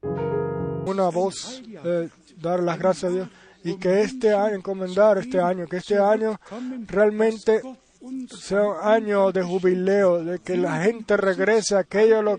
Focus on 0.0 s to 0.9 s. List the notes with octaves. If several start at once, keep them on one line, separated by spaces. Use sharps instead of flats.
F#2 C#3 E3 G#4
A#4
G#4
F#2 C#3 E3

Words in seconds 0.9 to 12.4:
una voz eh, dar las gracias a Dios y que este año, encomendar este año, que este año realmente sea un año de jubileo, de que la gente regrese a aquello lo